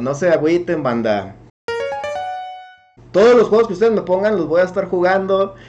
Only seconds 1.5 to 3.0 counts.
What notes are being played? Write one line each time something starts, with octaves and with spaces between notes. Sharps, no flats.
A#4
C#5
G#5
D5
F#5